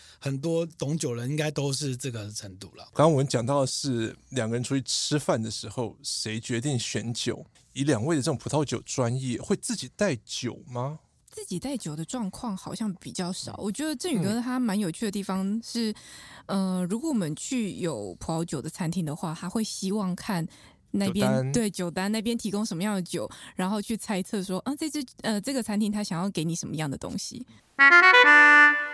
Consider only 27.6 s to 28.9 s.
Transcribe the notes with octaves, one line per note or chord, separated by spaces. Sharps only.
C#4
F4
F#4
B4
D4